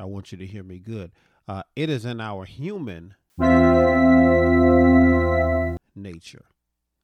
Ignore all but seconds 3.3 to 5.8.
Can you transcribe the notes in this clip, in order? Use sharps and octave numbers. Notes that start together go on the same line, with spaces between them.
E2 C4 F4 E5 B6